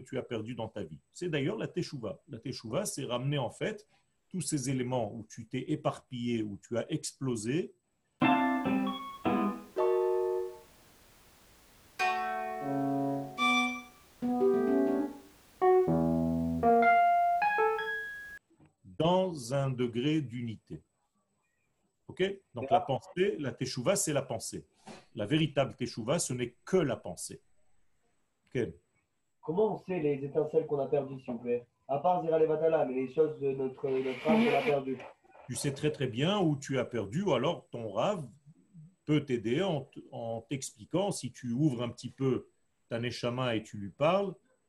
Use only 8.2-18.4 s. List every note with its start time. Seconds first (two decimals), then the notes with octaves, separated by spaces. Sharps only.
8.22 C4 D4 E4 F5 A5
8.65 G3 C4
8.87 C#6
9.25 G3 G#3 B3 E4
9.76 F#4 A#4 D#5 A5 C#6
11.99 A3 F#4 G6
12.62 C#3
13.39 B3 D6
14.22 B3
14.40 G4
14.54 A3
14.67 C#4
14.87 D4
15.62 F#4
15.87 E2
16.63 A#3
16.82 F5
17.42 G#5
17.58 A4
17.79 G#6